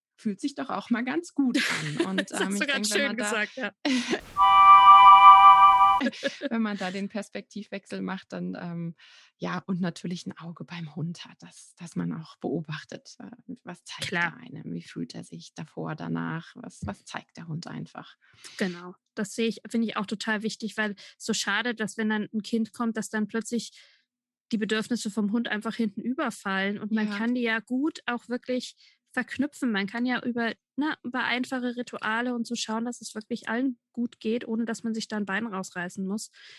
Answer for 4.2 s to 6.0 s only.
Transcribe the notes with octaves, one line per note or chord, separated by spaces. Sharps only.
G5 B5 D6